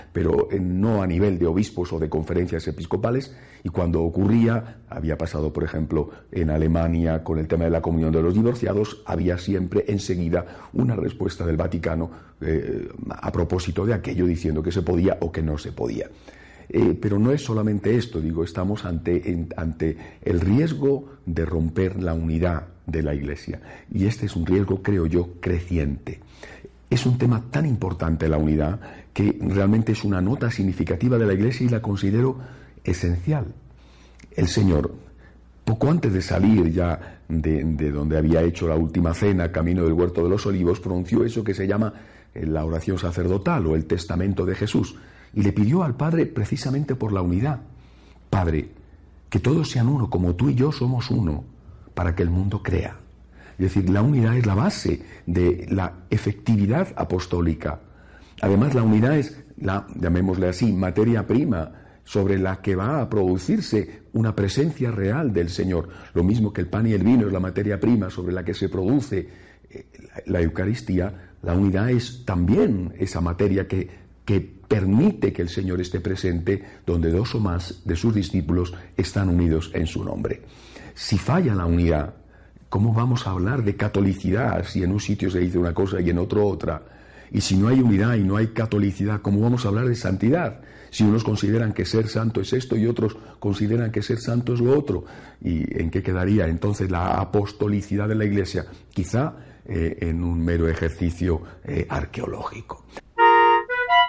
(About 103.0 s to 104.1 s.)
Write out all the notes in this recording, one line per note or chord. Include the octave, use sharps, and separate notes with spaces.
F4 G#4 A#4 A#5
B4
F5 B5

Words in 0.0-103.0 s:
pero no a nivel de obispos o de conferencias episcopales, y cuando ocurría, había pasado, por ejemplo, en Alemania con el tema de la comunión de los divorciados, había siempre enseguida una respuesta del Vaticano eh, a propósito de aquello diciendo que se podía o que no se podía. Eh, pero no es solamente esto, digo, estamos ante, ante el riesgo de romper la unidad de la Iglesia. Y este es un riesgo, creo yo, creciente. Es un tema tan importante la unidad que realmente es una nota significativa de la Iglesia y la considero esencial. El Señor, poco antes de salir ya de, de donde había hecho la última cena, camino del huerto de los olivos, pronunció eso que se llama la oración sacerdotal o el testamento de Jesús, y le pidió al Padre precisamente por la unidad. Padre, que todos sean uno, como tú y yo somos uno, para que el mundo crea. Es decir, la unidad es la base de la efectividad apostólica. Además, la unidad es la, llamémosle así, materia prima sobre la que va a producirse una presencia real del Señor. Lo mismo que el pan y el vino es la materia prima sobre la que se produce eh, la Eucaristía, la unidad es también esa materia que, que permite que el Señor esté presente donde dos o más de sus discípulos están unidos en su nombre. Si falla la unidad, ¿cómo vamos a hablar de catolicidad si en un sitio se dice una cosa y en otro otra? Y si no hay unidad y no hay catolicidad, ¿cómo vamos a hablar de santidad? Si unos consideran que ser santo es esto y otros consideran que ser santo es lo otro. ¿Y en qué quedaría entonces la apostolicidad de la Iglesia? Quizá eh, en un mero ejercicio eh, arqueológico.